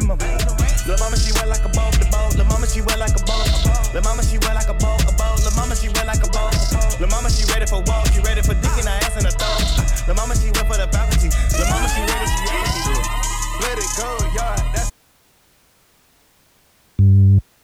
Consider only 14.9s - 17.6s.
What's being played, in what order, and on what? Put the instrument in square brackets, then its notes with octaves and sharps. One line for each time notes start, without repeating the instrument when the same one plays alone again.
[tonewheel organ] G2